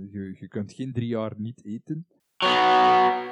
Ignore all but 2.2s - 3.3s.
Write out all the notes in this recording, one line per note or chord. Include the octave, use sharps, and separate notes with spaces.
F#3 B3